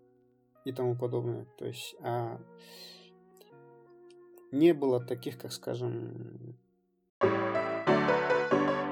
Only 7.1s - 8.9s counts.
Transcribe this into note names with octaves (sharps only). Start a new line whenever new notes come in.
A1 A2 G3 C#5
E5
D2 D3 F#3 A3 D5
B4
B4
D2 D3 G3 B3 C#5
C#5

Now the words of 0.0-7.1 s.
и тому подобное. То есть, а не было таких, как скажем,